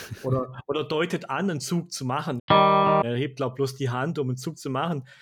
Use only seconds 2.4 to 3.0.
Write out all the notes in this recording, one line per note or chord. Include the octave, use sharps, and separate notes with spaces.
D#3 G3
D#3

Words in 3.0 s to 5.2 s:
Er hebt, glaub bloß die Hand, um einen Zug zu machen